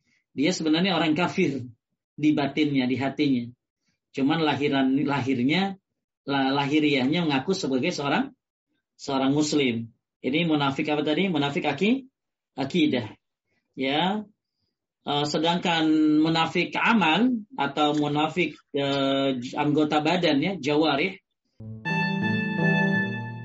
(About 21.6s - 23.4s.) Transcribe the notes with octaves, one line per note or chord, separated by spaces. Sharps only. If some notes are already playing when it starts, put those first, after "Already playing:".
Already playing: A2
E3 G3 A5
A2 A5
E3 G3 A5
A#2